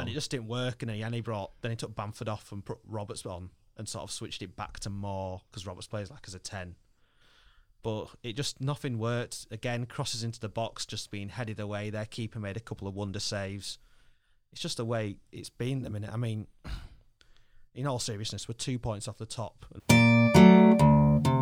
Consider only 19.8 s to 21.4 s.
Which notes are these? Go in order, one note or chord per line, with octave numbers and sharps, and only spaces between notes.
A#2 D5
F#3 A3
D2
C3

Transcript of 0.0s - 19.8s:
On. and it just didn't work. And then, and he brought, then he took Bamford off and put Roberts on, and sort of switched it back to more because Roberts plays like as a ten. But it just nothing worked. Again, crosses into the box, just being headed away. Their keeper made a couple of wonder saves. It's just the way it's been. the minute. I mean, in all seriousness, we're two points off the top